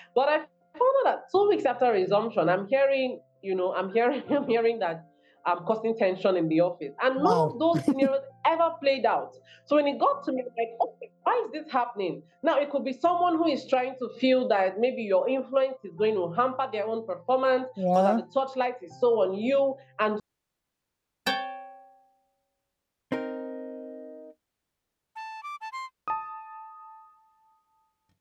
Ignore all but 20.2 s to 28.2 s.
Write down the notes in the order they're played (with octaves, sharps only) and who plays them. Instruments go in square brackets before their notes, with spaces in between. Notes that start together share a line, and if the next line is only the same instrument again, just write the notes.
[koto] C#5 G5 A5
[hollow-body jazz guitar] C4 D#4 A#4
[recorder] A5
D6
A5
C6
[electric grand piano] A5 D#6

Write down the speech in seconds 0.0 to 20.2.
But I found out that two weeks after resumption, I'm hearing, you know, I'm hearing, I'm hearing that I'm causing tension in the office, and none Wow. of those scenarios ever played out. So when it got to me, like, okay, why is this happening? Now it could be someone who is trying to feel that maybe your influence is going to hamper their own performance, or that the torchlight is so on you, and